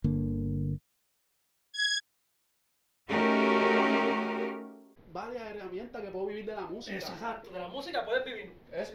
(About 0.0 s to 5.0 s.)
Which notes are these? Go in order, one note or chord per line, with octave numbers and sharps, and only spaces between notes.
G1 D3 A#3
G#6
A3 C#4 D#4 F#4 G4 A#4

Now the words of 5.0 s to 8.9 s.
varias herramientas que puedo vivir de la música. Exacto, de la música puedes vivir. Es-